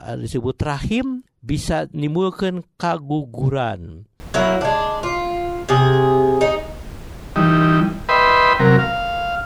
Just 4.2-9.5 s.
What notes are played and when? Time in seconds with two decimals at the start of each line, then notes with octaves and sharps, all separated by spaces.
4.34 F#3 A#3 E4 A#4
4.61 G#3 D4
5.03 F4
5.69 C3 G#4
6.41 D#4
7.36 E3 G3 D#4
8.09 B4 D#5 E5 G5 B5 C6
8.60 C3 F#3 A#4
8.79 F5